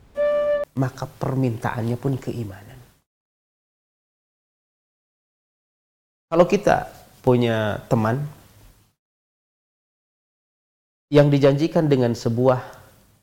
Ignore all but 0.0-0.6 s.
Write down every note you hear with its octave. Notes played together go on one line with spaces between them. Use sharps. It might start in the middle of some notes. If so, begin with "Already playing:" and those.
D5